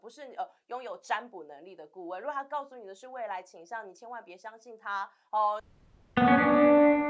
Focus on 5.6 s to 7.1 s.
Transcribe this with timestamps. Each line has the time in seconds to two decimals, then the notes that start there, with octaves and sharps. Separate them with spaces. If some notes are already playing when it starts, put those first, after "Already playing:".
6.17 B3
6.28 C#4
6.38 D4